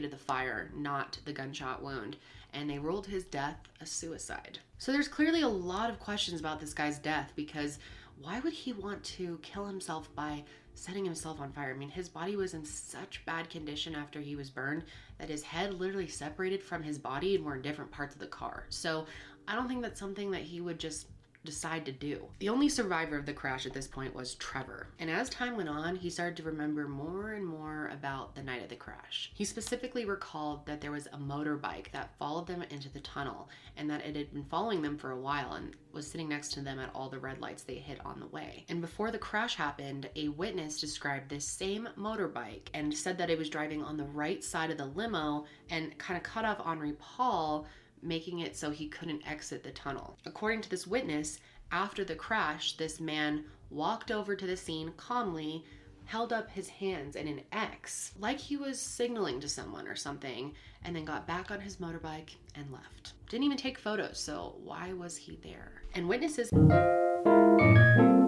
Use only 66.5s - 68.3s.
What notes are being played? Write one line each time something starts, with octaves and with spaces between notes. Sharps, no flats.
A#1 F#2 D3 D#3
F4 C5 D#5 F5
G#3 E4 F4 A#4
F#2 A2 A3 D#5 D6 C#7
A#2 D#5 G#6
G3 A#3 C4 F4 A4